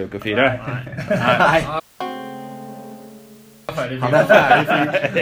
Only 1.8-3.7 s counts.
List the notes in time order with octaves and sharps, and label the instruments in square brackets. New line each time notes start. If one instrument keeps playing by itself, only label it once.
[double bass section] C#3 G#3 A3 [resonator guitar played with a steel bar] C4 [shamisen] F#4